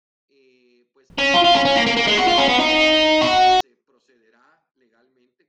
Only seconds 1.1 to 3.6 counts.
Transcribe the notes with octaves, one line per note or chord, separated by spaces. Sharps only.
C#4
F4
F4
C#4
C#4
A#3
A#3
A#3
G#3
F#4
F4
C#4
B3
D#4
F#4